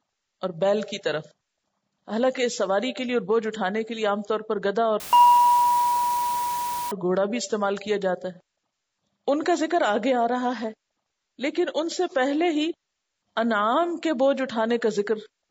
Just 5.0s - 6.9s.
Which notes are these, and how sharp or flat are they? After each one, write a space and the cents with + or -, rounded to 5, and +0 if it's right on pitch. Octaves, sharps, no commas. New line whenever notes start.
B5 -35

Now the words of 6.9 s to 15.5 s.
گھوڑا بھی استعمال کیا جاتا ہے۔ ان کا ذکر آگے آ رہا ہے، لیکن ان سے پہلے ہی انعام کے بوجھ اٹھانے کا ذکر